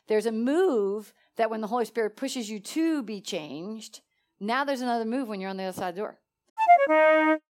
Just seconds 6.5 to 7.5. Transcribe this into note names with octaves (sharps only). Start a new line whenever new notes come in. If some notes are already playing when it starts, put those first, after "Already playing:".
A5
F5
C#5
D#4